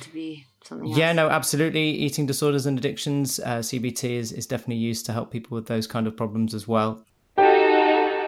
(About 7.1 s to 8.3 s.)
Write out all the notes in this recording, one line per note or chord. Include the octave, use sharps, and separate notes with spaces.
D#4 F#4 G4 A4 G5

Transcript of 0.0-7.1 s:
to be something? Yeah, else? no, absolutely. Eating disorders and addictions, uh, CBT is, is definitely used to help people with those kind of problems as well.